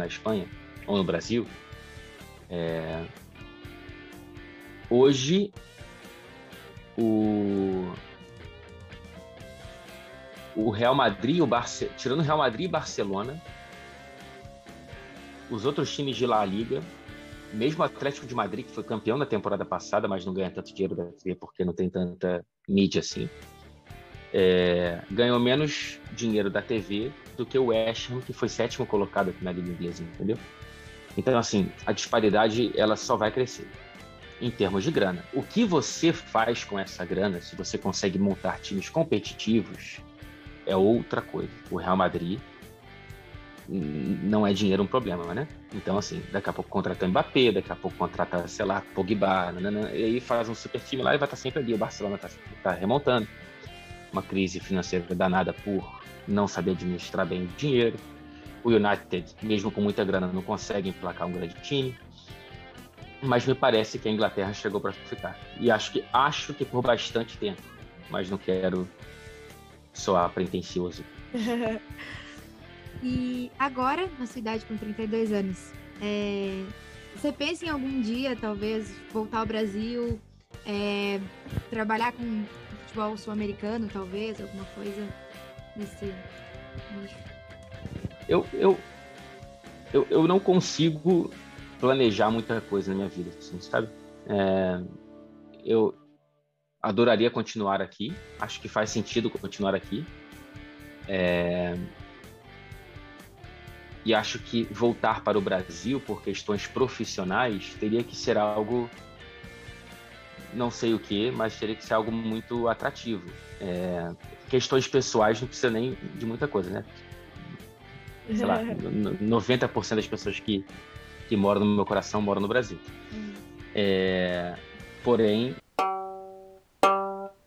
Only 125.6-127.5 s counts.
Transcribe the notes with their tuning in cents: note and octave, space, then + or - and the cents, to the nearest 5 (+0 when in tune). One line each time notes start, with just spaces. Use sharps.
G3 -45
G3 -10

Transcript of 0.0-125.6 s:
na Espanha ou no Brasil, é... hoje o o Real Madrid, o Barce... tirando o Real Madrid e Barcelona, os outros times de La Liga, mesmo o Atlético de Madrid, que foi campeão da temporada passada, mas não ganha tanto dinheiro da TV porque não tem tanta mídia assim, é, ganhou menos dinheiro da TV do que o West Ham, que foi sétimo colocado aqui na Liga Inglesa, entendeu? Então, assim, a disparidade ela só vai crescer em termos de grana. O que você faz com essa grana, se você consegue montar times competitivos, é outra coisa. O Real Madrid não é dinheiro um problema, né? Então, assim, daqui a pouco contrata Mbappé, daqui a pouco contrata, sei lá, Pogba, nanana, e aí faz um super time lá e vai estar sempre ali. O Barcelona está tá remontando. Uma crise financeira danada por não saber administrar bem o dinheiro. O United, mesmo com muita grana, não consegue emplacar um grande time. Mas me parece que a Inglaterra chegou para ficar. E acho que acho que por bastante tempo. Mas não quero soar pretencioso. e agora, na sua idade com 32 anos, é, você pensa em algum dia, talvez, voltar ao Brasil, é, trabalhar com futebol sul-americano, talvez, alguma coisa nesse? Eu, eu, eu, eu não consigo planejar muita coisa na minha vida, assim, sabe? É, eu, adoraria continuar aqui. Acho que faz sentido continuar aqui. É... E acho que voltar para o Brasil por questões profissionais teria que ser algo, não sei o que, mas teria que ser algo muito atrativo. É... Questões pessoais não precisa nem de muita coisa, né? Sei lá, 90% das pessoas que, que moram no meu coração moram no Brasil. Hum. É... Porém,